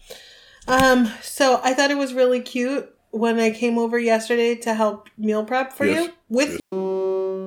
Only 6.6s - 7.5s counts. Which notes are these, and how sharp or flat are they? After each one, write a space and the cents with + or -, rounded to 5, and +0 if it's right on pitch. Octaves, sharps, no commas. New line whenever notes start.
F#3 +45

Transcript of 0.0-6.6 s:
Um, so I thought it was really cute when I came over yesterday to help meal prep for Yes. you, with Yes.